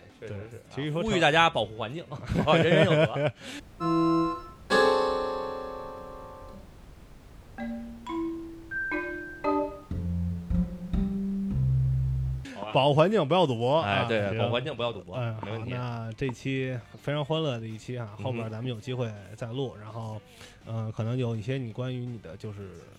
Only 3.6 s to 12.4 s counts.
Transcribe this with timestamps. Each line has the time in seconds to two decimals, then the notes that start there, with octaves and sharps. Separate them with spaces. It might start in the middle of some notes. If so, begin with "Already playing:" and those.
3.80 E3 F4 E6
4.70 F#3 C4 D4 G#4 A4 C#5
7.58 A#3 D5
8.07 E4 B5
8.71 G6
8.92 D#4 F4 D5
9.44 D4 G4 D5 D#5 A5 D#6
9.91 F2
10.50 F3 F#3
10.93 G3
11.51 C2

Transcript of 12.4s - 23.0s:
保护环境，不要赌博。哎，啊对，保护环境不要赌博，嗯，没问题。那这期非常欢乐的一期啊，后嗯哼边咱们有机会再录，然后，嗯、可能有一些你关于你的就是